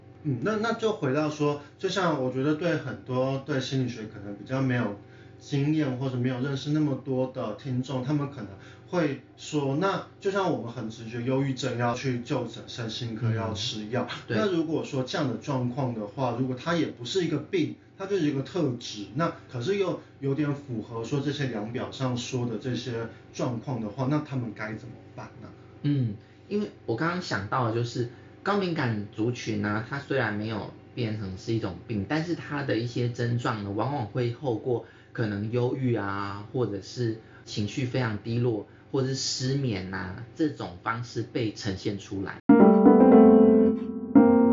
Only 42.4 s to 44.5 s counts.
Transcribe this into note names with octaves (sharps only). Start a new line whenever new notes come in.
A#3
G3 A3
A3 B3
C4
A3 B3
A#3 C4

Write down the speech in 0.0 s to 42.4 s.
嗯，那那就回到说，就像我觉得对很多对心理学可能比较没有经验或者没有认识那么多的听众，他们可能会说，那就像我们很直觉，忧郁症要去就诊，身心科要吃药。嗯、那如果说这样的状况的话，如果它也不是一个病，它就是一个特质，那可是又有点符合说这些量表上说的这些状况的话，那他们该怎么办呢？嗯，因为我刚刚想到的就是。高敏感族群呢、啊，它虽然没有变成是一种病，但是它的一些症状呢，往往会透过可能忧郁啊，或者是情绪非常低落，或者是失眠呐、啊、这种方式被呈现出来。